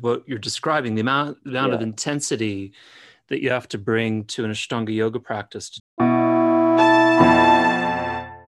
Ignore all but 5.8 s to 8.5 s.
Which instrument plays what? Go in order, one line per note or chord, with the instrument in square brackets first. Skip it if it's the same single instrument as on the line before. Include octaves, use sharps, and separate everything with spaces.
[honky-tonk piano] B2 [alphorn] E4
[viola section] A5
[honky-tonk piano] F2 B2 B5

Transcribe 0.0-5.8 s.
what you're describing the amount the amount of intensity that you have to bring to an Ashtanga yoga practice to